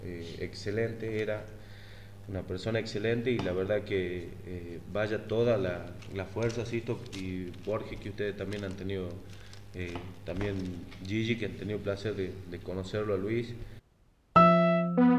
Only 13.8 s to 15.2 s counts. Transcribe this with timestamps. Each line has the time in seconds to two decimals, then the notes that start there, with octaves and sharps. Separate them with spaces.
14.36 F3 E5 E6
14.97 B3